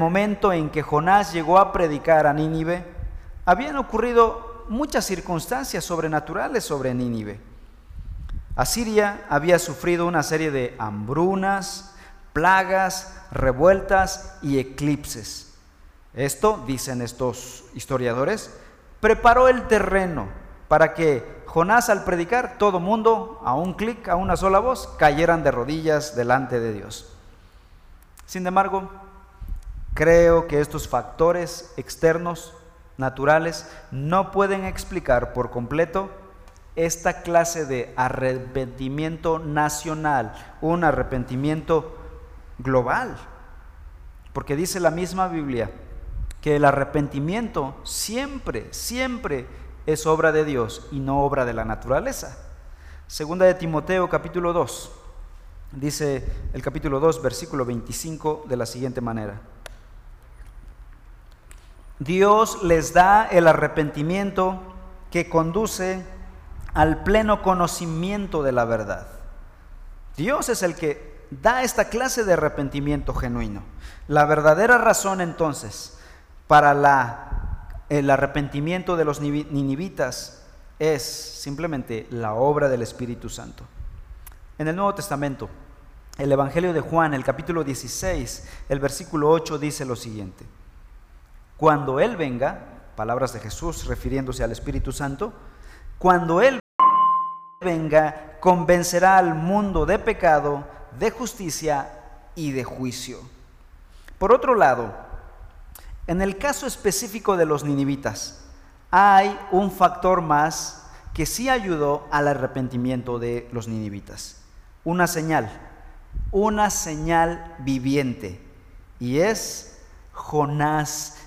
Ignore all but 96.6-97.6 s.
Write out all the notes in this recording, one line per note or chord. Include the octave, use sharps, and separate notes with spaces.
C6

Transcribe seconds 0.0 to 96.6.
momento en que Jonás llegó a predicar a Nínive, habían ocurrido muchas circunstancias sobrenaturales sobre Nínive. Asiria había sufrido una serie de hambrunas, plagas, revueltas y eclipses. Esto, dicen estos historiadores, preparó el terreno para que Jonás al predicar, todo mundo, a un clic, a una sola voz, cayeran de rodillas delante de Dios. Sin embargo, Creo que estos factores externos, naturales, no pueden explicar por completo esta clase de arrepentimiento nacional, un arrepentimiento global. Porque dice la misma Biblia que el arrepentimiento siempre, siempre es obra de Dios y no obra de la naturaleza. Segunda de Timoteo capítulo 2. Dice el capítulo 2 versículo 25 de la siguiente manera. Dios les da el arrepentimiento que conduce al pleno conocimiento de la verdad. Dios es el que da esta clase de arrepentimiento genuino. La verdadera razón entonces para la, el arrepentimiento de los ninivitas es simplemente la obra del Espíritu Santo. En el Nuevo Testamento, el Evangelio de Juan, el capítulo 16, el versículo 8 dice lo siguiente. Cuando Él venga, palabras de Jesús refiriéndose al Espíritu Santo, cuando Él